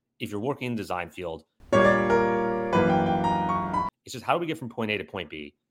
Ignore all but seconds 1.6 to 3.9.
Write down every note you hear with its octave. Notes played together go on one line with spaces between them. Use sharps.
A#2 G3 A#3 C#5
D5
A#4
F#2 E3 A#3 B4
G5
G5
A#5
C#6
B5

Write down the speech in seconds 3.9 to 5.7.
it's just how do we get from point A to point B?